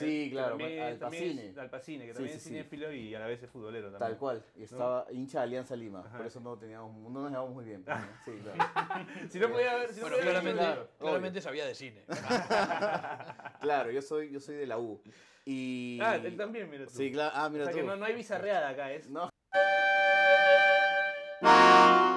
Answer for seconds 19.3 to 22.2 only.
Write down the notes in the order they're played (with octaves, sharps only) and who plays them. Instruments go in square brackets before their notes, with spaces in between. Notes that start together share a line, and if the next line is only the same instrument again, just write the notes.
[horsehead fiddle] D5 [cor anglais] G5
[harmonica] F#3 A#3 D#4 [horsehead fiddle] C4 [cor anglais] F4 [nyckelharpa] F#4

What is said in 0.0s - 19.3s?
Sí, claro, también, Al también Pacine. es- Al Pacine, que Sí, también sí, es sí. cinéfilo y a la vez es futbolero también. Tal cual. Y estaba hincha de Alianza Lima. Por eso no, teníamos, no nos llevamos muy bien. ¿no? Sí, claro. Si no podía haber... Si no podía claramente, claro, claramente sabía de cine. Claro, yo soy, yo soy de la U. Y... Ah, él también, mira tú. Sí, claro. Ah, O mira sea tú. que no, no hay bizarreada acá, es No.